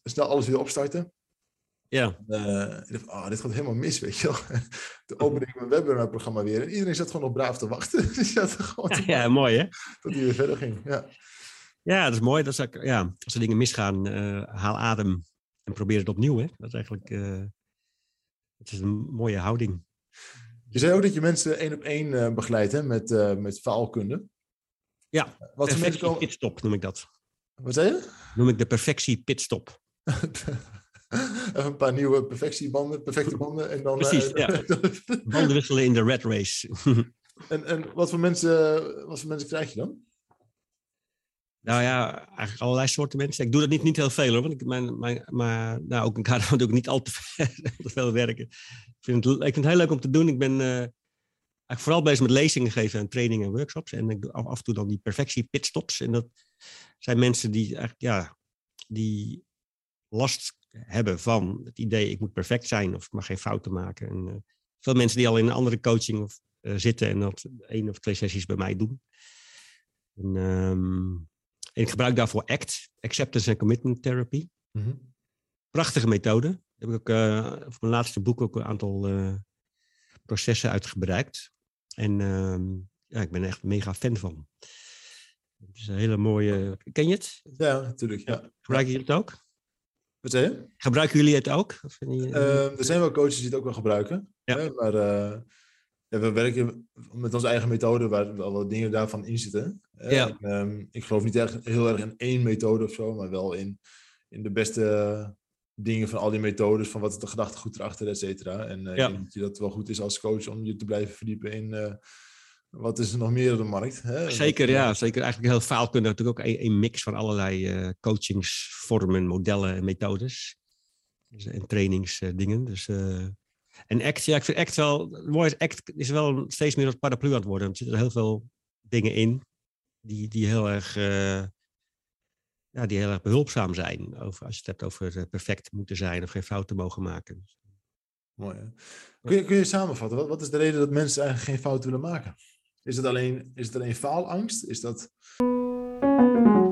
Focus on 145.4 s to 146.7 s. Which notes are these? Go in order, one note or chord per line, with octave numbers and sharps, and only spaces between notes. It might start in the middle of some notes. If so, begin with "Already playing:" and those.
Already playing: B3
C#4
B3
A#3
G#3
F#3